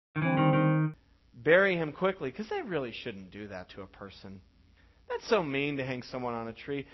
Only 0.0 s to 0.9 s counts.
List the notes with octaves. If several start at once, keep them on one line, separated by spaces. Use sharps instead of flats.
D#3
D3 E3 G3 C4
D#3
D#3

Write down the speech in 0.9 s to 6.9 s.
bury him quickly, because they really shouldn't do that to a person. That's so mean to hang someone on a tree.